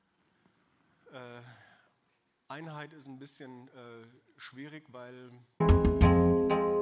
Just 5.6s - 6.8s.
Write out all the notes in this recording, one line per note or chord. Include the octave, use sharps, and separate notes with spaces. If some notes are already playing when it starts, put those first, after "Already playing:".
Already playing: E3 G#3 C4 E4
F2
E2
F2 F3 G#3 C4
F3 G#3 C4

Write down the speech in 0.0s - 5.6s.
Äh, Einheit ist ein bisschen äh, schwierig, weil